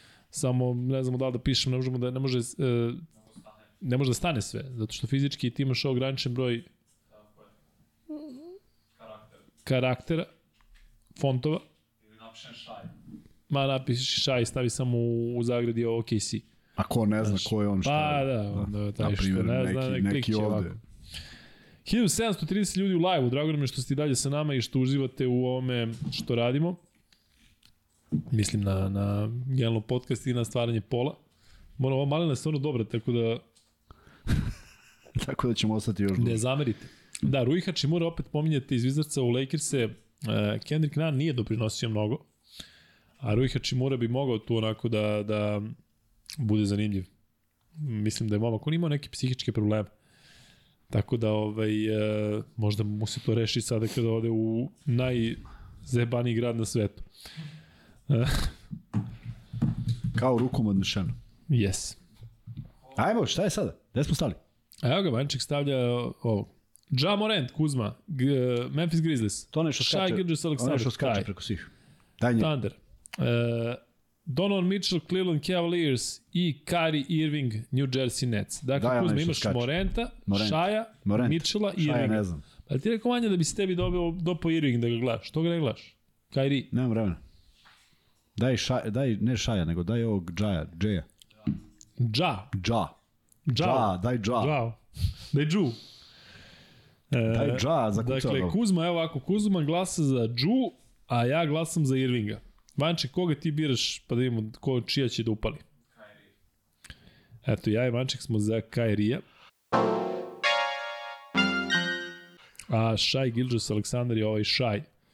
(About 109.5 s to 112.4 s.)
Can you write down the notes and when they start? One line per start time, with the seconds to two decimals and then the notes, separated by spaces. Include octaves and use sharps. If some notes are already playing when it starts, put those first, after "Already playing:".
109.72 A#2 E3 F#3 A3 A#3 C4
110.44 C#5 D5 F5 G#5 A#5 C#6
111.34 F2 G3 F5 F6
111.70 F3 F#6 G6 A#6